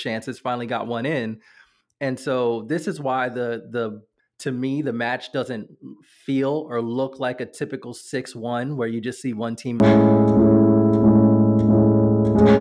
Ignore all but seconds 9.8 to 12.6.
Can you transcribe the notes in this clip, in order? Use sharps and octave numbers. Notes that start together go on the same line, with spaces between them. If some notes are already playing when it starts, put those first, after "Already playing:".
Already playing: A2 G#3 C#4 E4
A2 G#3 C#4 E4
A2 G#3 C#4 E4
A2 G#3 C#4 E4
A2 G#3 C#4 G#4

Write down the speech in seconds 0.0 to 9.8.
chances, finally got one in. And so this is why the the to me, the match doesn't feel or look like a typical 6 1 where you just see one team